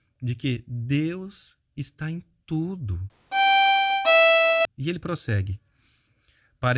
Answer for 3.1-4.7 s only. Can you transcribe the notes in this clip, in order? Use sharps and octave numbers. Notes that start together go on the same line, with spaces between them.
G5
E5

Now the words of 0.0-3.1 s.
de que Deus está em tudo.